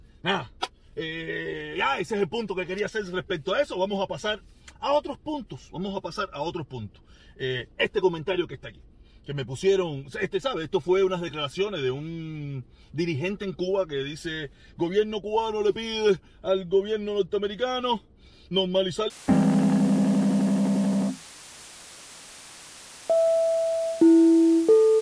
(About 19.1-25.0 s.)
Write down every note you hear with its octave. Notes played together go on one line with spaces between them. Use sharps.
E3 G3 G#3 C4
E5
E4
A4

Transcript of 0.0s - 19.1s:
Nada. Eh, ya, ese es el punto que quería hacer respecto a eso. Vamos a pasar a otros puntos. Vamos a pasar a otros puntos. Eh, este comentario que está aquí. Que me pusieron, este sabe, esto fue unas declaraciones de un dirigente en Cuba que dice, gobierno cubano le pide al gobierno norteamericano normalizar